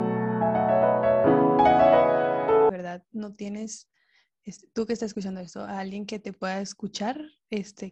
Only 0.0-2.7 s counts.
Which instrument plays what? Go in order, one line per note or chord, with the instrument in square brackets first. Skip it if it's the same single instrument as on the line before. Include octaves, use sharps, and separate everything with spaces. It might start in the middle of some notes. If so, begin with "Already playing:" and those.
Already playing: [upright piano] B2 F#3 A3 F#5 A5
E5 G#5
D#5 F#5
C#5 E5
B4 D#5
C#5 E5
C#3 E3 B3
G#5
D#5 F#5
C#5 E5
B4 D#5
A4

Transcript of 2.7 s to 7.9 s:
verdad no tienes, este, tú que estás escuchando esto, a alguien que te pueda escuchar, este,